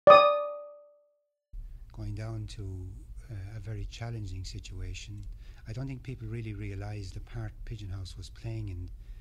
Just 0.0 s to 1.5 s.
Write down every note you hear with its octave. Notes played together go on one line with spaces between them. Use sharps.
D5 D#6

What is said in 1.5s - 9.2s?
going down to uh, a very challenging situation. I don't think people really realised the part Pigeon House was playing in